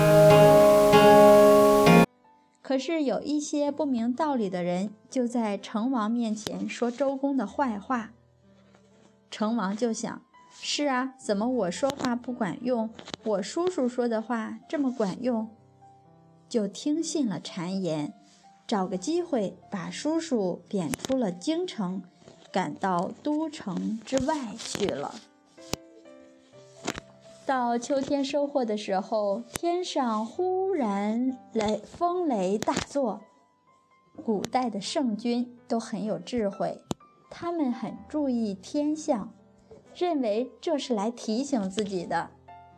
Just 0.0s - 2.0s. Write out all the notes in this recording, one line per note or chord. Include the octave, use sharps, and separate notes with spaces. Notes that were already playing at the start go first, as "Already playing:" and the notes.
Already playing: D#3 G#3
G#3 C#4
G#3 C#4
F3 A#3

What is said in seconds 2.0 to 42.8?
可是有一些不明道理的人就在成王面前说周公的坏话。成王就想：是啊，怎么我说话不管用，我叔叔说的话这么管用？就听信了谗言，找个机会把叔叔贬出了京城，赶到都城之外去了。到秋天收获的时候，天上忽然雷风雷大作。古代的圣君都很有智慧，他们很注意天象，认为这是来提醒自己的。